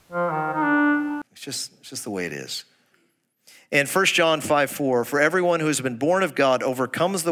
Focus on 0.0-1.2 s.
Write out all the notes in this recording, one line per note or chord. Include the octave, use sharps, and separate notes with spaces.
F3
D#3
D#4
D4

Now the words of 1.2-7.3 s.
It's just, it's just the way it is. And 1 John 5 4, for everyone who has been born of God overcomes the